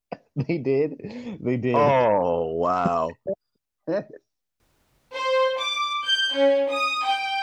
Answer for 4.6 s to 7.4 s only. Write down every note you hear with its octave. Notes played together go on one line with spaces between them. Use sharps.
C5
D6
G6
C#4
D#6
G5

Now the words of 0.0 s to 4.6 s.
they did. They did. Oh wow.